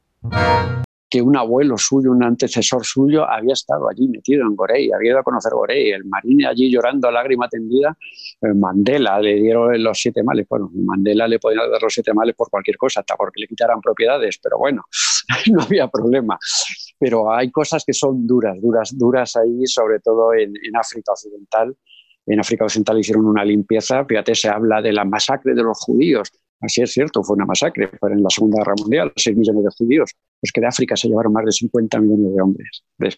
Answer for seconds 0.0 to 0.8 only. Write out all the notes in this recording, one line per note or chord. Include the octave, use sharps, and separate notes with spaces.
A#2
F2 G#2 B2 A#3 D#4 A#4
F#2 A#2
B2